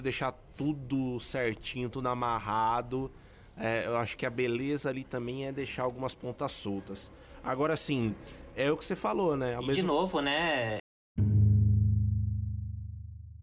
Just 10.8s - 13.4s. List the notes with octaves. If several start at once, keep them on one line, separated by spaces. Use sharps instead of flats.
D#2 G#2 B2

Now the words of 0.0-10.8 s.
deixar tudo certinho, tudo amarrado. É, eu acho que a beleza ali também é deixar algumas pontas soltas. Agora, assim, é o que você falou, né? Ao e mesmo... de novo, né?